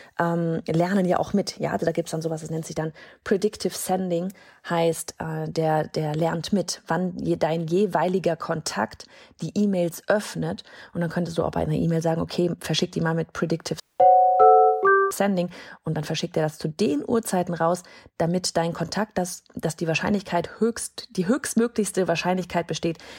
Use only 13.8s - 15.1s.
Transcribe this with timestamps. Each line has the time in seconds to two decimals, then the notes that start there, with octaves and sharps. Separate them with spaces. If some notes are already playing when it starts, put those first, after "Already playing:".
14.00 C5 C#5 F#5
14.40 A4 C5 F#5 E6
14.83 G4 D6 G6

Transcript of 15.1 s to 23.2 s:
Sending und dann verschickt er das zu den Uhrzeiten raus, damit dein Kontakt, dass, dass die Wahrscheinlichkeit höchst, die höchstmöglichste Wahrscheinlichkeit besteht,